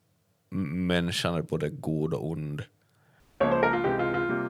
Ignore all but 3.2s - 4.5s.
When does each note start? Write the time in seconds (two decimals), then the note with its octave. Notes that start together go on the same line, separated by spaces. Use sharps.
3.40 C#2 C#3 F3 A#3 C#5
3.51 C5
3.63 A#4
3.73 F4
3.84 C#2 C3 E3 G#3 G4
3.99 F4
4.14 F4
4.29 C3 G3 A#3